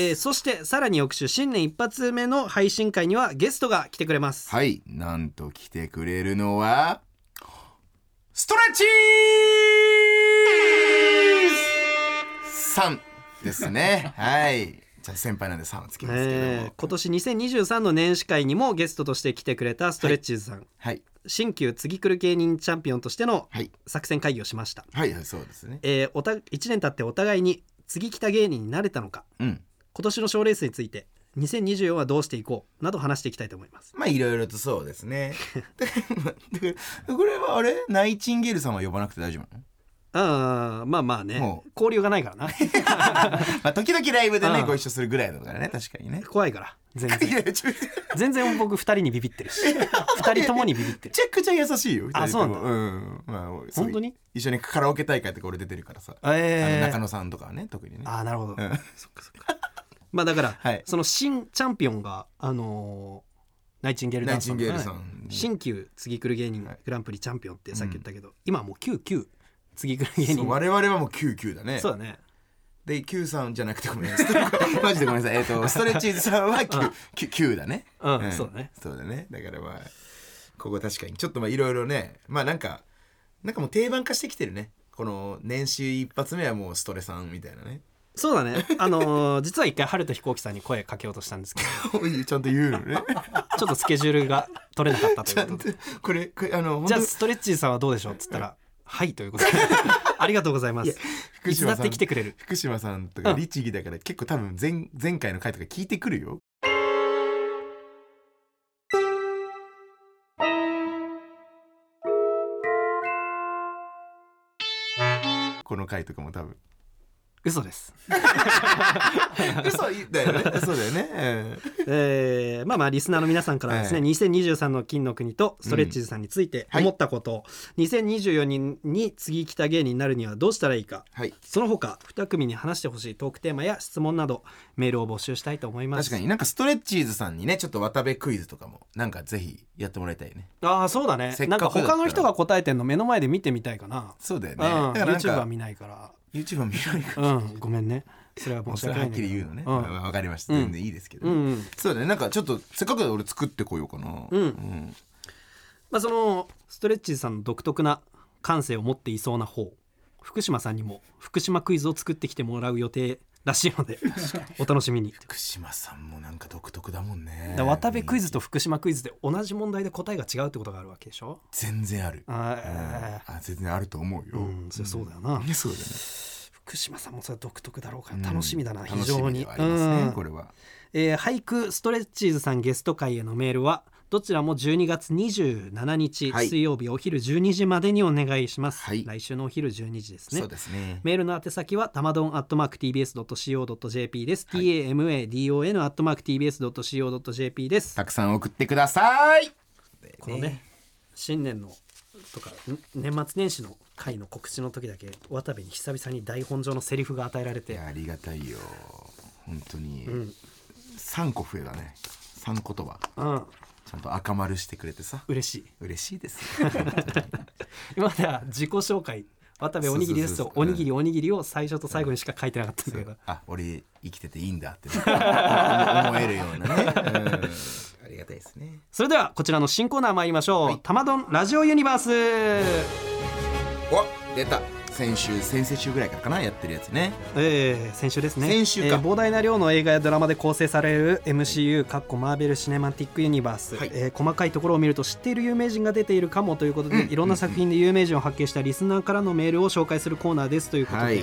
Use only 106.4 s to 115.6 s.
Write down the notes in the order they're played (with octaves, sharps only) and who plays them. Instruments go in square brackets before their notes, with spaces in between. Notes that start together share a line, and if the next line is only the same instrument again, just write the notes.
[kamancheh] C#4 A4 [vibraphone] G#4 D5 [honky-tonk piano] C5 C7 F7
[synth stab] G4 E6 B6
[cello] E4 [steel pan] D#5 E5 A#5
[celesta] F4 G#4 A#4 [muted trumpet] E5
[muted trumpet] F4 [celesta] A4 A#6 B6
[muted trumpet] F4 [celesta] F#6 C7 E7
[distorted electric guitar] A4
[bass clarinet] B2
[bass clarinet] C#4 [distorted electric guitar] A4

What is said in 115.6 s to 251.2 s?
この回とかも多分嘘です。嘘だよね。そうだよね、えーまあまあリスナーの皆さんからはですね、は2023の金の国とストレッチーズさんについてはい。思ったことを、2024年に次来た芸人になるにはどうしたらいいか、はい。その他2組に話してほしいトークテーマや質問など メールを募集したいと思います。確かになんかストレッチーズさんにねちょっと渡部クイズとかもなんかぜひやってもらいたいね。ああそうだね。なんせっか他の人が答えてんの目の前で見てみたいかな。そうだよね、うん、だからなん YouTube はか見ないから YouTube は見ないから。うん。ごめんね。それは申し訳ないんだけど。きり言うのね、うん。まあわかりました。全然いいですけど、うんうん。そうだね。なんかちょっとせっかく俺作ってこようかな。うん、まあ、そのストレッチさんの独特な感性を持っていそうな方。福島さんにも福島クイズを作ってきてもらう予定らしいのでお楽しみに。福島さんもなんか独特だもんね。渡部クイズと福島クイズで同じ問題で答えが違うってことがあるわけでしょ？全然ある。ああ全然あると思うよ、ーうんそれそうだよな、ねそうだね。福島さんもそれ独特だろうから楽しみだな、うん非常に楽しみではありますね、うん。これは。えー俳句ストレッチーズさんゲスト会へのメールはどちらも12月27日、はい。水曜日お昼12時までにお願いします、はい。来週のお昼12時ですね。そうですね。メールの宛先はたまどん atmarktbs.co.jp です、tamadon atmarktbs.co.jp です。たくさん送ってください。このね新年のとかん年末年始の回の告知の時だけ渡部に久々に台本上のセリフが与えられて。ありがたいよ。本当に、ん。3個増えたね 3言葉うん。ちゃんと赤丸してくれてさ。嬉しい。嬉しいです。よ今までは自己紹介。渡部おにぎりです。とおにぎりおにぎりを最初と最後にしか書いてなかったんだけど。あ俺生きてていいんだって、ね、思えるようなね、うん。ありがたいですね。それではこちらの新コーナー参りましょう、はい。たまどんラジオユニバース。お出た先週先々週ぐらいからかなやってるやつね。えー先週ですね。先週か。えー膨大な量の映画やドラマで構成される MCU かっこマーベル・シネマティック・ユニバース、はい。えー細かいところを見ると知っている有名人が出ているかもということで、うんいろんな作品で有名人を発見したリスナーからのメールを紹介するコーナーですということで、はい。